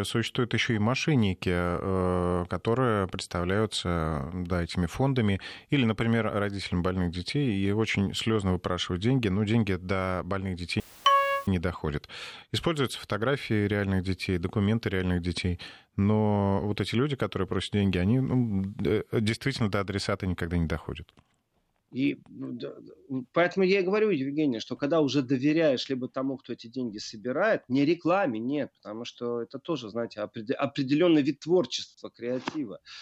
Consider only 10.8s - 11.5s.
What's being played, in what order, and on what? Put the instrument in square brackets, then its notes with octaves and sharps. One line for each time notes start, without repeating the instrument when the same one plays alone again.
[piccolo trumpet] C#5 [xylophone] C#6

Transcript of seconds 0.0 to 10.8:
Существуют еще и мошенники, э, которые представляются да, этими фондами. Или, например, родителям больных детей и очень слезно выпрашивают деньги, но деньги до больных детей